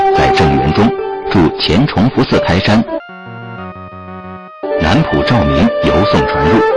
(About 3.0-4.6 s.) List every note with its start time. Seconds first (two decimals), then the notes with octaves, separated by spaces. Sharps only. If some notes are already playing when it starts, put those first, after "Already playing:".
Already playing: F5
3.09 F#3
3.26 A#2
3.42 F#3
3.58 F#2 D#5
3.75 F#2
3.92 F#2
4.07 F#3
4.24 F#2